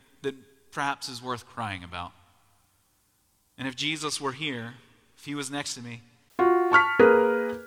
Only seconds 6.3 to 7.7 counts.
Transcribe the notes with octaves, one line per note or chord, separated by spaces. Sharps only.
F4 F#4
A5 C#6 F6 B6
A#3 G#4 A#4 B4